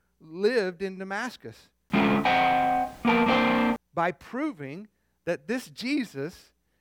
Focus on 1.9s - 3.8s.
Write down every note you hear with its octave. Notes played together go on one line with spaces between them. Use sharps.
G#3 A3 C4 C#4 F4
C4 C5 D#5 F#5 G#5
A#3 B3 A#4 A5
A#3 C4 D4 F#4 C5